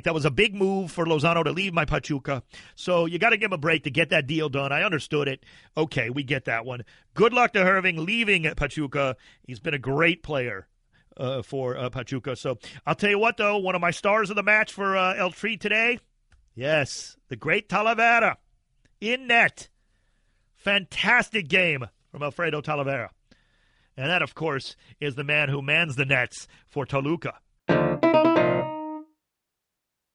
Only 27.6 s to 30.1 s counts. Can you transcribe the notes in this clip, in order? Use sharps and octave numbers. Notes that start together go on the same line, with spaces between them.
D#2 D3 F3
E4
D#4
E4
C2 A#2 F3 D#4